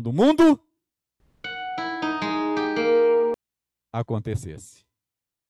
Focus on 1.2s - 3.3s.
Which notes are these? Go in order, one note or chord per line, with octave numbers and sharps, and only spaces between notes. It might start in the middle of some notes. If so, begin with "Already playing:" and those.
F#5
E4
D#4
G#3
G4
A#3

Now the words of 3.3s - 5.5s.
acontecesse.